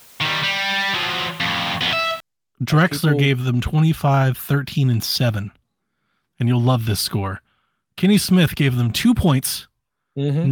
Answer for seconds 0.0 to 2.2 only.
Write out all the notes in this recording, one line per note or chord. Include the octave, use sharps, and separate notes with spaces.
D#3 G3
G3
F3 F#3
F2 A2
F2 B3
E5